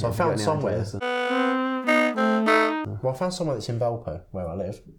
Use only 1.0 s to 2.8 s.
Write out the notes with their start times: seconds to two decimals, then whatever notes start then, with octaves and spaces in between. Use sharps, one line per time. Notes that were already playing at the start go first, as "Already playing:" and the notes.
Already playing: B3
1.28 C4
1.87 B3 D#4
2.17 A3 C4
2.47 A3 D#4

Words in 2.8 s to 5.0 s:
Well, I found somewhere that's in Belper, where I live.